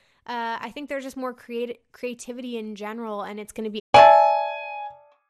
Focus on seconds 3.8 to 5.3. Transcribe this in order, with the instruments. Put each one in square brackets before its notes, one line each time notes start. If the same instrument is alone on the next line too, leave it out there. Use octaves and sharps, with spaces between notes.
[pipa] D5 E5 A5 [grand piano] G#5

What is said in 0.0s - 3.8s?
Uh, I think there's just more creati- creativity in general, and it's going to be